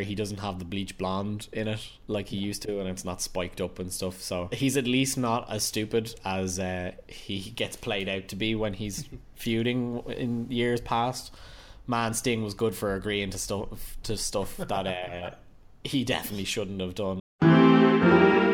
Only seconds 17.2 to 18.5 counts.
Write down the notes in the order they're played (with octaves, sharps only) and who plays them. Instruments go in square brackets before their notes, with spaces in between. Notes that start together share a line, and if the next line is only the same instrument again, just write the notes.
[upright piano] E3 [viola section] A3 C4 G4
[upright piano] F3 [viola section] A#3 E4 A#4
[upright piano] G3
G3
G3